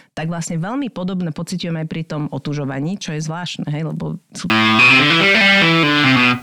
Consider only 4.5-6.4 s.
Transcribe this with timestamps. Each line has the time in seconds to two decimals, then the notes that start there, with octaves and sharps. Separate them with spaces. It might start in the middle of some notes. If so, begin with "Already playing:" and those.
Already playing: A2
4.79 B2
4.90 C3
5.00 D3
5.10 E3
5.20 G3
5.35 A3
5.41 G3
5.62 E3
5.83 D3
6.03 C3
6.17 B2